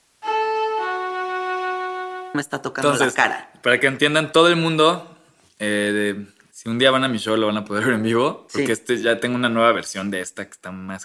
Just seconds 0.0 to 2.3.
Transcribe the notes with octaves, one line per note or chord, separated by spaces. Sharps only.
A4
F#4